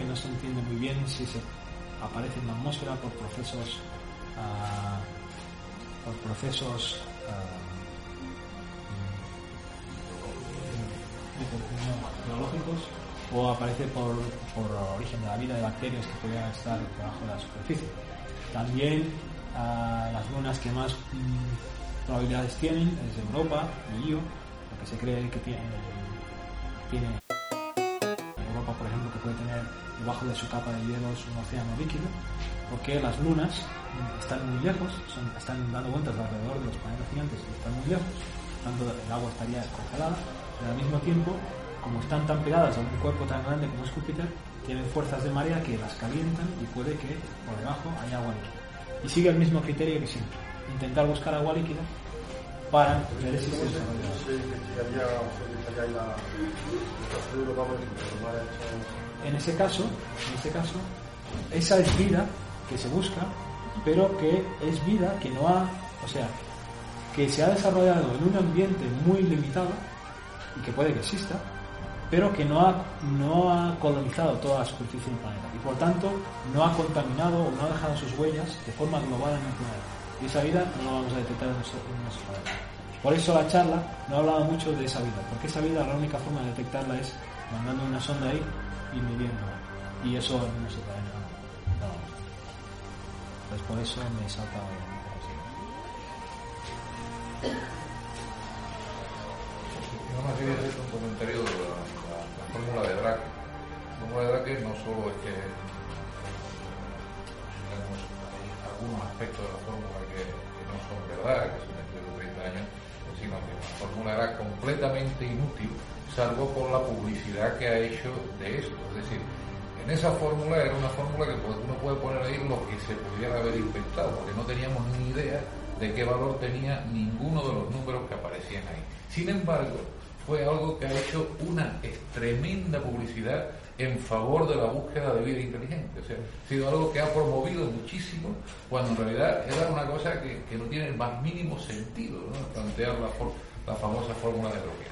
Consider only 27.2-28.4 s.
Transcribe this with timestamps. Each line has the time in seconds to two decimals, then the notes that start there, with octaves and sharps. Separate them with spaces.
27.30 E5
27.51 D#4
27.77 F#4
28.02 G#3
28.18 E3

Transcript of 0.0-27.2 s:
que no se entiende muy bien si se aparece en la atmósfera por procesos ah, por procesos mm, geológicos o aparece por, por origen de la vida de bacterias que podrían estar debajo de la superficie. También ah, las lunas que más mm, probabilidades tienen es Europa y Io, lo que se cree que tiene, tiene